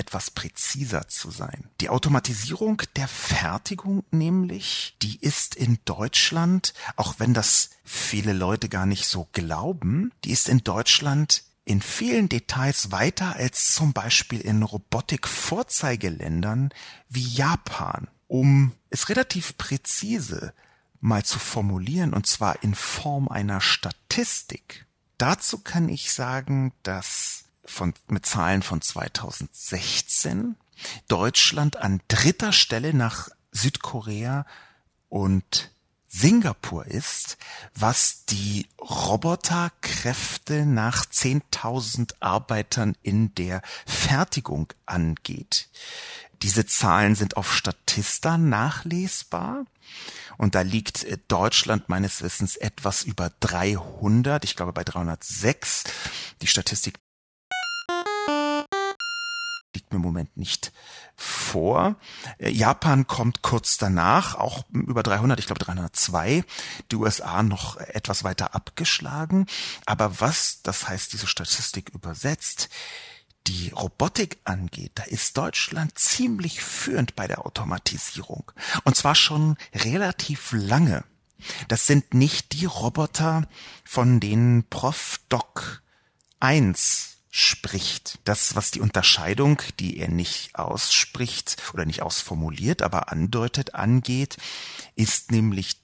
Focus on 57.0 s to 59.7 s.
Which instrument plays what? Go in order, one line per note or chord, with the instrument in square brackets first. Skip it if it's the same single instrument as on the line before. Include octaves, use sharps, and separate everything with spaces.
[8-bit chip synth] F#5
F6
F4
G#4
D4
G4
F6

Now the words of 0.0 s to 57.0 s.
etwas präziser zu sein. Die Automatisierung der Fertigung nämlich, die ist in Deutschland, auch wenn das viele Leute gar nicht so glauben, die ist in Deutschland in vielen Details weiter als zum Beispiel in Robotik-Vorzeigeländern wie Japan. Um es relativ präzise mal zu formulieren, und zwar in Form einer Statistik. Dazu kann ich sagen, dass von, mit Zahlen von 2016 Deutschland an dritter Stelle nach Südkorea und Singapur ist, was die Roboterkräfte nach 10.000 Arbeitern in der Fertigung angeht. Diese Zahlen sind auf Statista nachlesbar. Und da liegt äh, Deutschland meines Wissens etwas über 300, ich glaube bei 306. Die Statistik